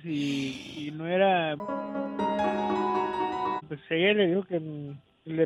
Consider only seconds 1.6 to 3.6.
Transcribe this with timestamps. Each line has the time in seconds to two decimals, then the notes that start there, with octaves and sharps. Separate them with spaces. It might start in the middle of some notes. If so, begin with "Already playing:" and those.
Already playing: G#3 B5
1.68 C#4
1.95 C#4
2.19 G#3 A#5
2.39 G#5
2.44 F#4
2.58 A#5
2.70 F#4
2.75 B5
2.95 F#4 A#5
3.13 A#5
3.20 F#4
3.32 B5
3.45 F#4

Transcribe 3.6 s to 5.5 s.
pues ella le dijo que, le